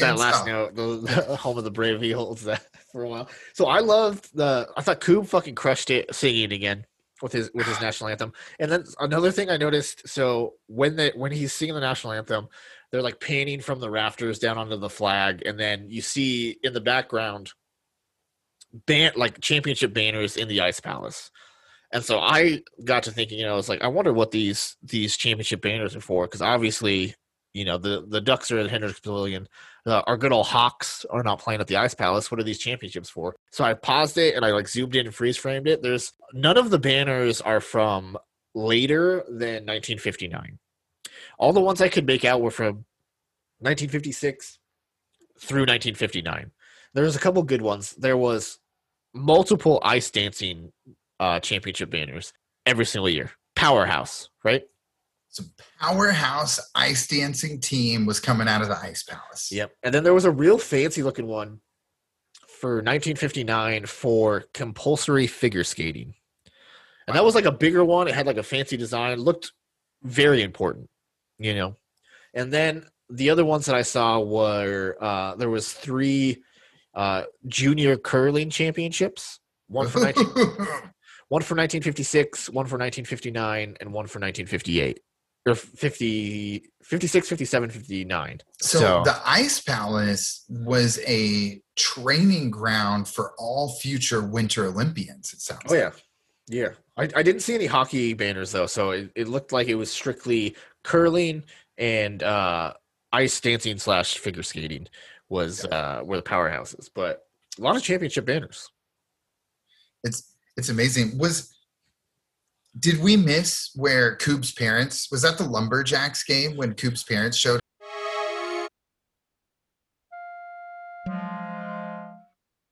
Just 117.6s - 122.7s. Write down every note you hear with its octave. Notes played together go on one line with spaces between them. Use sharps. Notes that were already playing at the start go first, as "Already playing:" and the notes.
G#4 D#5 E5 C#6
F4 C#7
F5
F3 F#3 G#3